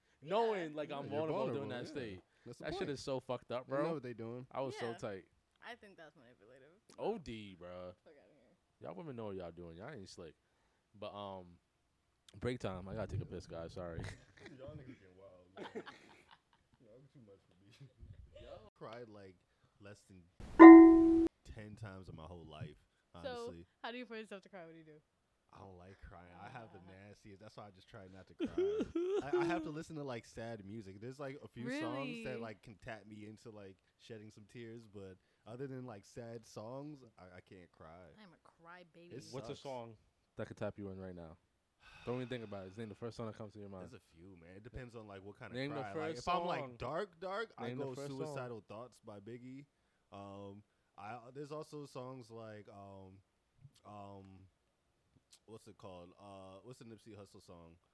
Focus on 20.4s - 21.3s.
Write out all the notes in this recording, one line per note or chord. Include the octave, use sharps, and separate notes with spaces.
E4 F#4 E5 F#5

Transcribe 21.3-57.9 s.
ten times in my whole life. Honestly, So, how do you force yourself to cry? What do you do? I don't like crying. I have the nastiest. That's why I just try not to cry. I, I have to listen to like sad music. There's like a few songs that like can tap me into like shedding some tears, but other than like sad songs, I, I can't cry. I'm a cry baby. It's- What's a song that could tap you in right now? Don't even think about it. It's name the first song that comes to your mind. There's a few, man. It depends on like what kind of Name the cry. like, first if I'm like dark, dark, I Name the go first song. "Suicidal Thoughts" by Biggie. Um, I there's also songs like um, um, what's it called? Uh, what's the Nipsey Hussle song?